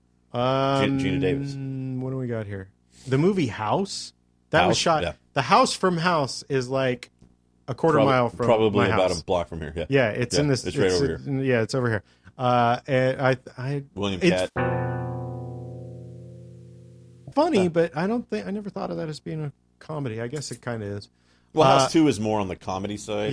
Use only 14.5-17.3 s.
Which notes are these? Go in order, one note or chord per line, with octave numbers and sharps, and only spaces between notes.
F2 B2 B3 C4 F#4 A5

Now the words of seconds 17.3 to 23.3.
funny, but I don't think I never thought of that as being a comedy. I guess it kind of is. Well, Uh, House Two is more on the comedy side.